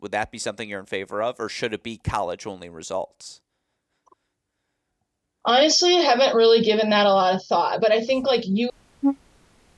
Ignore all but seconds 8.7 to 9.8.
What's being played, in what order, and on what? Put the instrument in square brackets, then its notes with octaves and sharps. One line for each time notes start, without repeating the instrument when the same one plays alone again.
[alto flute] C#4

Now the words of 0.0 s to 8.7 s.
Would that be something you're in favor of, or should it be college only results? Honestly, I haven't really given that a lot of thought, but I think like you